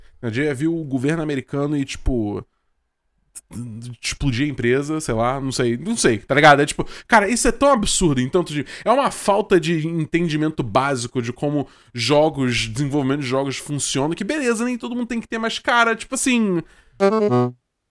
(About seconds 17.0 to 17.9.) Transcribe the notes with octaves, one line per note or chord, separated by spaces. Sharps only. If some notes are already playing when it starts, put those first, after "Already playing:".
G3
A3
G#3
B2